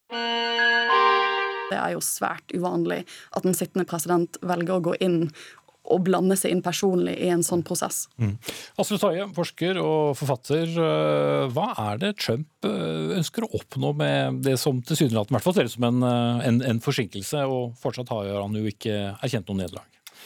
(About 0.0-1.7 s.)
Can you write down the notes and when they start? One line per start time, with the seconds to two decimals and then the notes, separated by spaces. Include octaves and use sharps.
0.11 A#3 F#6
0.59 G#6
0.90 G4 A#4 C6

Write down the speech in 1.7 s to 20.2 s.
Det er jo svært uvanlig at en sittende president velger å gå inn og blande seg inn personlig i en sånn prosess. Mm. Astrid Taie, forsker og forfatter. Eh, hva er det Trump eh, ønsker å oppnå med det som tilsynelatende ser ut som en, eh, en, en forsinkelse, og fortsatt har han jo ikke erkjent noe nederlag?